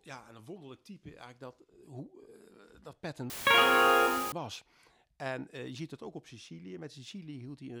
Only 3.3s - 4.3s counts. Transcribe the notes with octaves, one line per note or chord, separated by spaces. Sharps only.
C4 F4 G#4 A#4 C#5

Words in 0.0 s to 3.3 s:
ja, en een wonderlijk type eigenlijk dat, hoe, dat Patton